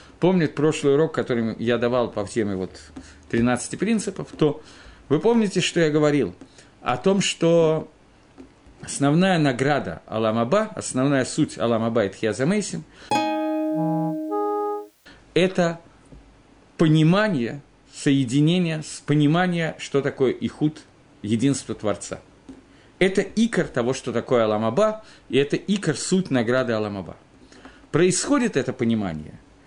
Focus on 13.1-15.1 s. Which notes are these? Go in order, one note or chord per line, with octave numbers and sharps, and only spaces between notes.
D#4 G#5
E3
G#4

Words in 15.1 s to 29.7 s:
это понимание, соединение понимание, что такое ихуд, единство Творца– это икор того, что такое Аламаба, и это икор суть награды Аламаба. Происходит это понимание